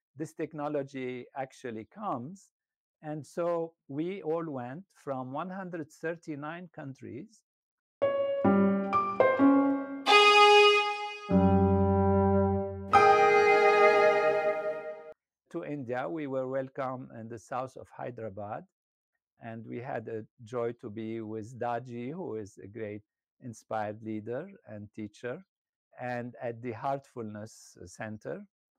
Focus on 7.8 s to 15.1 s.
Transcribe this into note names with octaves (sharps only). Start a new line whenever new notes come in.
C#5
G3
D6
C5
C#4
G#4
F#2 G3
G#4 A#4 D#5 G5 D#6